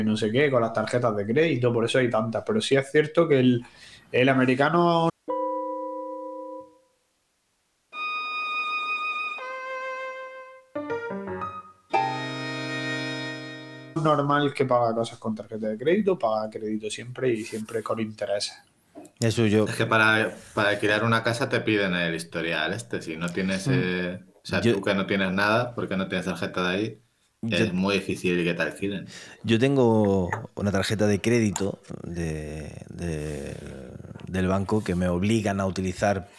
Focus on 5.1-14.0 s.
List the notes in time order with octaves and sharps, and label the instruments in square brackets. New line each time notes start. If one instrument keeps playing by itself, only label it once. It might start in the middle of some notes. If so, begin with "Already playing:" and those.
[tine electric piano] D#4 B4 C5 B5
[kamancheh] D#6
C5
[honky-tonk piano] D4
A#4
G3
F#2
D#6
[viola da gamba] C3 D#4 A#4 [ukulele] G#4 G5 A5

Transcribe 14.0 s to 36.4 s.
normal que paga cosas con tarjeta de crédito, paga crédito siempre y siempre con intereses. Eso yo. Es que para, para alquilar una casa te piden el historial este. Si no tienes. eh, o sea, Yo- tú que no tienes nada, porque no tienes tarjeta de ahí, Yo- es muy difícil que te alquilen. Yo tengo una tarjeta de crédito de, de- del banco que me obligan a utilizar